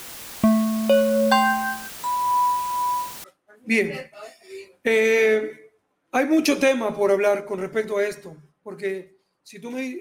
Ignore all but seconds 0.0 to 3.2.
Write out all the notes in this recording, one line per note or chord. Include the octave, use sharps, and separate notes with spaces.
A3
C#5
G5 C6 G6
B5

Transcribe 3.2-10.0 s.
Bien. Eh, hay mucho tema por hablar con respecto a esto, porque si tú me...